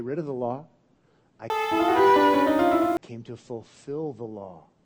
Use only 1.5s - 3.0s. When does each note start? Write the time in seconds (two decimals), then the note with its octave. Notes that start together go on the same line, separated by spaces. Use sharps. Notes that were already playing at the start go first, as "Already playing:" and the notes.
Already playing: G#4 A4
1.71 E4
1.79 F4
1.88 F#4
1.97 G4 B4
2.16 D4
2.34 C#4
2.46 D#4
2.59 F4
2.71 E4
2.82 F4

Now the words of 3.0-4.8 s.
came to fulfill the law.